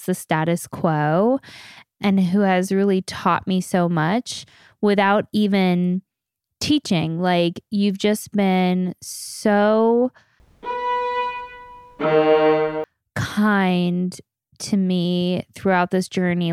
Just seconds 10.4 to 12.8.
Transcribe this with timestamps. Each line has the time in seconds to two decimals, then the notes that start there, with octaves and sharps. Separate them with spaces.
10.62 B4
12.02 D#3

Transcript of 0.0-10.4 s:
the status quo and who has really taught me so much without even teaching. Like, you've just been so